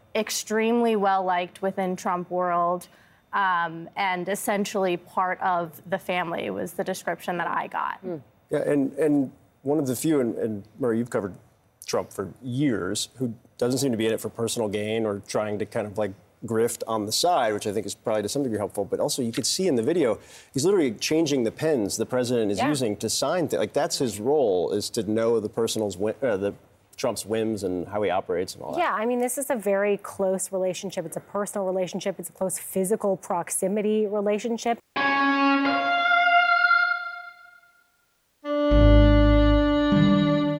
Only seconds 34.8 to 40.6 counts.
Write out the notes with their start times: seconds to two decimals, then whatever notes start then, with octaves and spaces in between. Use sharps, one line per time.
34.97 C#4 C#5
35.66 F5
38.45 D4
38.71 G#1
39.92 D#3 G3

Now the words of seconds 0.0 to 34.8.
extremely well liked within Trump world. Um, and essentially part of the family was the description that I got. Mm. Yeah, and, and one of the few, and, and Murray, you've covered Trump for years, who doesn't seem to be in it for personal gain or trying to kind of like grift on the side, which I think is probably to some degree helpful. But also, you could see in the video, he's literally changing the pens the president is yeah. using to sign things. Like that's his role is to know the personal's uh, the Trump's whims and how he operates and all that. Yeah, I mean, this is a very close relationship. It's a personal relationship. It's a close physical proximity relationship.